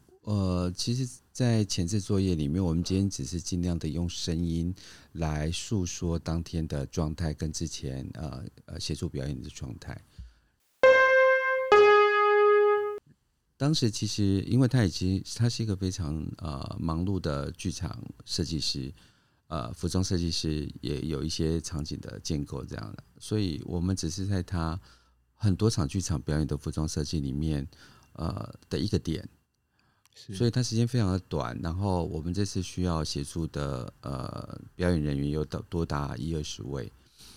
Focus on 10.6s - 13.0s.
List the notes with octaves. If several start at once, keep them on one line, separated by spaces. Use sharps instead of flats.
C5
G#4